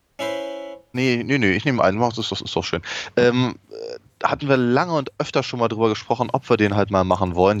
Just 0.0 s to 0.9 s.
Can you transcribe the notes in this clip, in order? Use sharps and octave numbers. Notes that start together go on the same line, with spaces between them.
C#4 E4 B4 C5